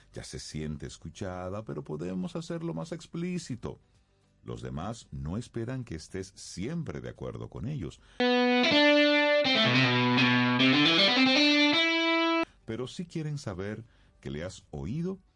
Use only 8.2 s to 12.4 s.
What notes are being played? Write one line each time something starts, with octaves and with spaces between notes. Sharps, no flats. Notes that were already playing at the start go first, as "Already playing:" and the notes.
Already playing: B3
E4
D4
C4
A3
B2
C3
B2
C3
B2
C3
D3
E3
G3
B3
C4
C4
D4
E4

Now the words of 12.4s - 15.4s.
pero sí quieren saber que le has oído